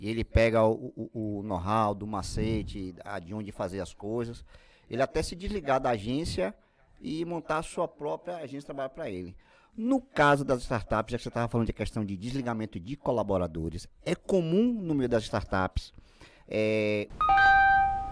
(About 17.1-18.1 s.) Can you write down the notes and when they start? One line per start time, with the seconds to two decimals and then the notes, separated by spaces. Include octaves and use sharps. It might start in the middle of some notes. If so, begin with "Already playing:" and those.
17.21 D#6
17.29 G5
17.37 G6
17.46 G5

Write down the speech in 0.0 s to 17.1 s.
e ele pega o, o, o know-how do macete, de onde fazer as coisas, ele até se desligar da agência e montar a sua própria agência de trabalho para ele. No caso das startups, já que você estava falando de questão de desligamento de colaboradores, é comum no meio das startups é,